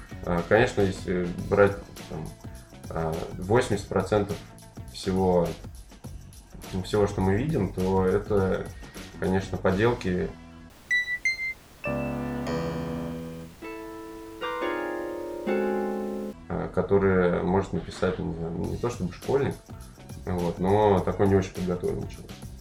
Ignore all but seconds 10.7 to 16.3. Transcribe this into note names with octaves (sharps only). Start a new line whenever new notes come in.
B6
C7
C#2 B3 D5 E7
E2
E4 A4
A#4 B4 A#5 C6 D6 G6
C4 D#4 F4 G#4 C#5 D5
G#3 C4 C#4 F#4 A4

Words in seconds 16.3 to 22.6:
которые может написать не, знаю, не то чтобы школьник, вот, но такой не очень подготовленный человек.